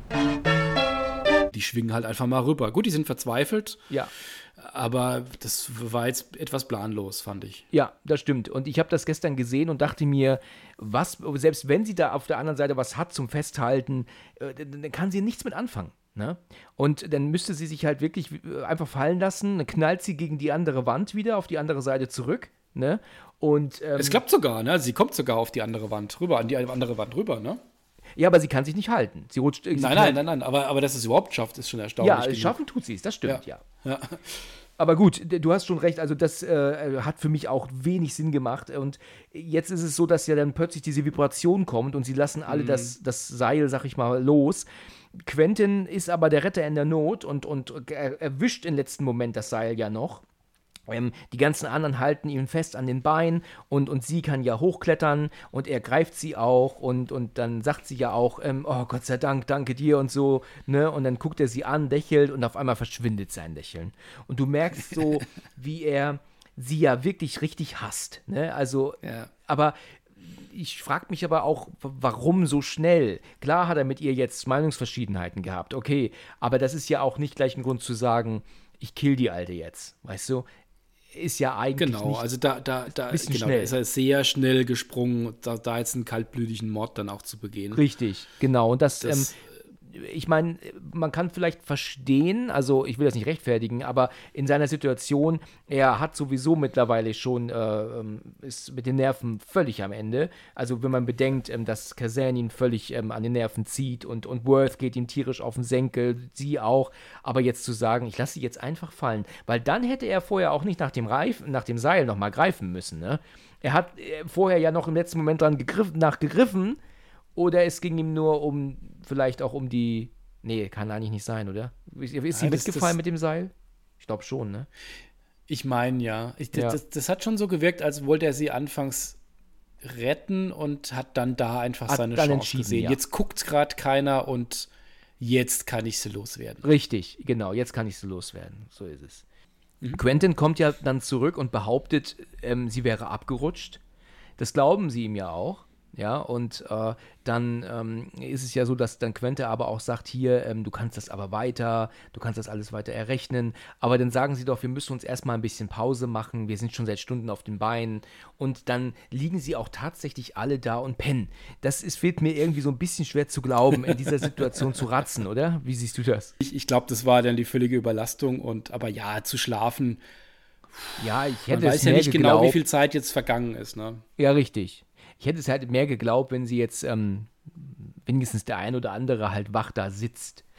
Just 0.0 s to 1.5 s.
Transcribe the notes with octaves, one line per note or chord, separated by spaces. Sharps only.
C#3 A3
D#3 A4 C#5
C4 E5
D4 G4 D5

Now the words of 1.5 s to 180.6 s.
Die schwingen halt einfach mal rüber. Gut, die sind verzweifelt. Ja. Aber das war jetzt etwas planlos, fand ich. Ja, das stimmt. Und ich habe das gestern gesehen und dachte mir, was, selbst wenn sie da auf der anderen Seite was hat zum Festhalten, äh, dann kann sie nichts mit anfangen. Ne? Und dann müsste sie sich halt wirklich äh, einfach fallen lassen, dann knallt sie gegen die andere Wand wieder, auf die andere Seite zurück. Ne? Und, ähm, es klappt sogar, ne? Sie kommt sogar auf die andere Wand rüber, an die andere Wand rüber, ne? Ja, aber sie kann sich nicht halten. Sie rutscht. Sie nein, nein, nein, nein, aber, aber dass es überhaupt schafft, ist schon erstaunlich. Ja, schaffen tut sie es, das stimmt, ja. ja. ja. Aber gut, du hast schon recht, also das äh, hat für mich auch wenig Sinn gemacht. Und jetzt ist es so, dass ja dann plötzlich diese Vibration kommt und sie lassen alle mhm. das, das Seil, sag ich mal, los. Quentin ist aber der Retter in der Not und, und erwischt im letzten Moment das Seil ja noch. Ähm, die ganzen anderen halten ihn fest an den Beinen und, und sie kann ja hochklettern und er greift sie auch und, und dann sagt sie ja auch, ähm, oh Gott sei Dank, danke dir und so, ne? Und dann guckt er sie an, lächelt und auf einmal verschwindet sein Lächeln. Und du merkst so, wie er sie ja wirklich richtig hasst, ne? Also, ja. aber ich frage mich aber auch, warum so schnell? Klar hat er mit ihr jetzt Meinungsverschiedenheiten gehabt, okay, aber das ist ja auch nicht gleich ein Grund zu sagen, ich kill die Alte jetzt, weißt du? Ist ja eigentlich. Genau, also da, da, da, genau, da ist er sehr schnell gesprungen, da, da jetzt einen kaltblütigen Mord dann auch zu begehen. Richtig, genau. Und das, das ähm, ich meine, man kann vielleicht verstehen, also ich will das nicht rechtfertigen, aber in seiner Situation, er hat sowieso mittlerweile schon, äh, ähm, ist mit den Nerven völlig am Ende. Also wenn man bedenkt, ähm, dass Kazan ihn völlig ähm, an den Nerven zieht und, und Worth geht ihm tierisch auf den Senkel, sie auch. Aber jetzt zu sagen, ich lasse sie jetzt einfach fallen, weil dann hätte er vorher auch nicht nach dem, Reif, nach dem Seil nochmal greifen müssen. Ne? Er hat äh, vorher ja noch im letzten Moment dran gegriffen, nachgegriffen oder es ging ihm nur um, vielleicht auch um die. Nee, kann eigentlich nicht sein, oder? Ist, sie ja, mitgefallen mit dem Seil? Ich glaube schon, ne? Ich meine ja. Ich, ja. Das, das, hat schon so gewirkt, als wollte er sie anfangs retten und hat dann da einfach hat seine Chance gesehen. Ja. Jetzt guckt gerade keiner und jetzt kann ich sie loswerden. Richtig, genau, jetzt kann ich sie loswerden. So ist es. Mhm. Quentin kommt ja dann zurück und behauptet, ähm, sie wäre abgerutscht. Das glauben sie ihm ja auch. Ja, und äh, dann ähm, ist es ja so, dass dann Quente aber auch sagt, hier, ähm, du kannst das aber weiter, du kannst das alles weiter errechnen. Aber dann sagen sie doch, wir müssen uns erstmal ein bisschen Pause machen, wir sind schon seit Stunden auf den Beinen. Und dann liegen sie auch tatsächlich alle da und pennen. Das ist, fehlt mir irgendwie so ein bisschen schwer zu glauben, in dieser Situation zu ratzen, oder? Wie siehst du das? Ich, ich glaube, das war dann die völlige Überlastung. Und aber ja, zu schlafen. Ja, ich hätte Man weiß ja nicht geglaubt. genau, wie viel Zeit jetzt vergangen ist, ne? Ja, richtig. Ich hätte es halt mehr geglaubt, wenn sie jetzt ähm, wenigstens der ein oder andere halt wach da sitzt.